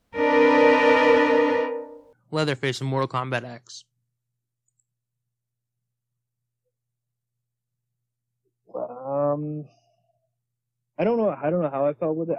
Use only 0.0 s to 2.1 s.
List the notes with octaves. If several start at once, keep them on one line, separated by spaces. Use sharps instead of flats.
C4 D4 A#4 B4 D#5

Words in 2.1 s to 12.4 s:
Leatherface in Mortal Kombat X? Um, I don't know. I don't know how I felt with it.